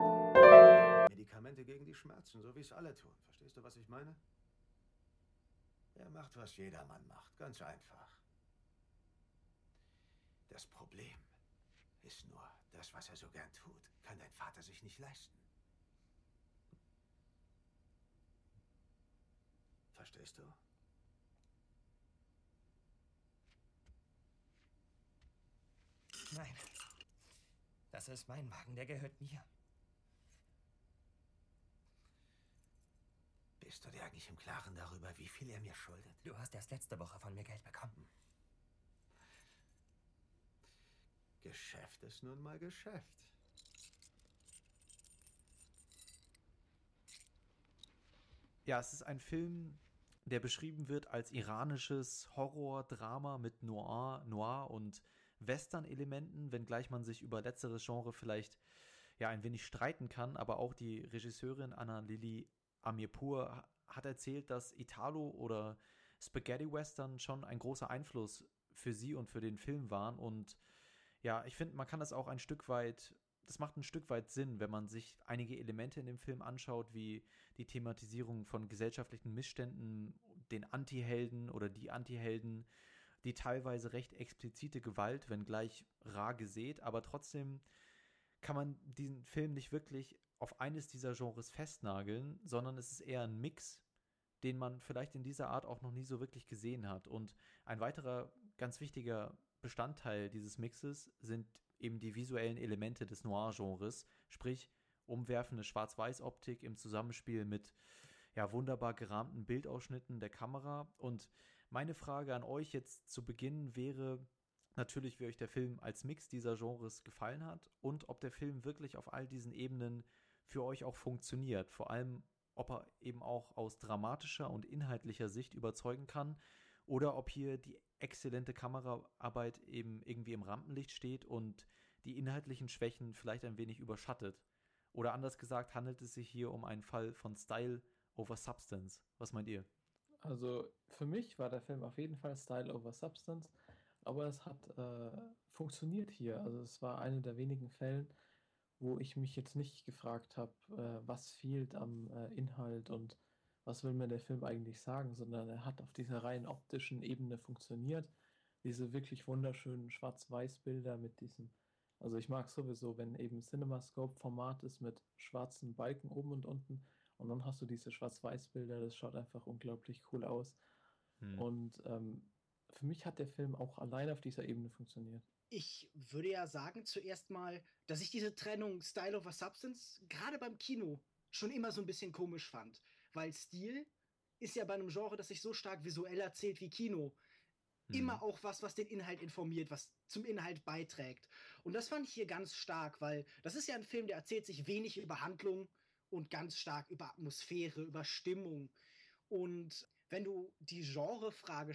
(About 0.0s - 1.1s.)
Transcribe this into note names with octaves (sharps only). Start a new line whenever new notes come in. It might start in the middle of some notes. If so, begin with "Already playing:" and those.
Already playing: A3 D4 A5
C5
D5
E5